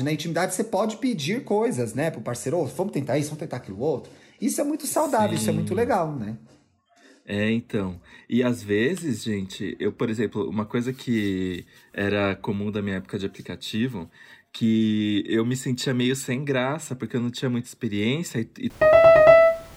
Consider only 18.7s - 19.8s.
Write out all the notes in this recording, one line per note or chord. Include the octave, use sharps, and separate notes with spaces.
D#5
E5
E5
D#5
E5